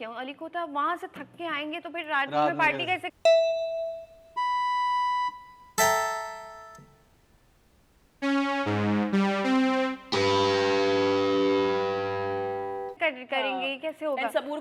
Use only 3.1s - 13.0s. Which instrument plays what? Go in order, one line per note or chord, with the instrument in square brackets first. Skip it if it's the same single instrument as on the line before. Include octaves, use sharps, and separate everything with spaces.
[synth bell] E5
[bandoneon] B5
[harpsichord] A4 E5 G5 A#5
[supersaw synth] C#4
G#2
G3
C4
[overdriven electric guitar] G4 B4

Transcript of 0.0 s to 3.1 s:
के आऊँ अली को होता वहाँ से थक के आएँगे तो फिर रात में पार्टी कैसे?